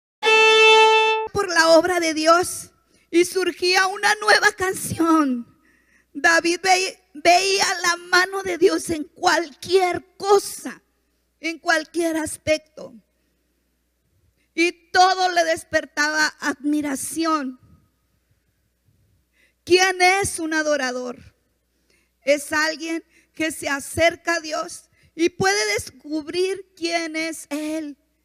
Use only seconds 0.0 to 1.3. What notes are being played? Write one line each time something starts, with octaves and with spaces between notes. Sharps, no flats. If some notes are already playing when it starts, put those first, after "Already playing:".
A4 A5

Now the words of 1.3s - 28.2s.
por la obra de Dios y surgía una nueva canción. David veía la mano de Dios en cualquier cosa, en cualquier aspecto. Y todo le despertaba admiración. ¿Quién es un adorador? es alguien que se acerca a Dios y puede descubrir quién es Él